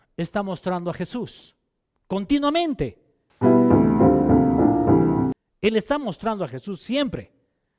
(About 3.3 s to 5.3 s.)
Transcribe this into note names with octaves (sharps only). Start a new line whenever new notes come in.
B2 G3 B3 E4
D2 C3 E3 A3
D#2 D3 G3 C4 F4
D2 C3 F3 A#3
A#1 A2 F3 A#3 D4
D2 C3 E3 G3
C3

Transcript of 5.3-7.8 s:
Él está mostrando a Jesús siempre.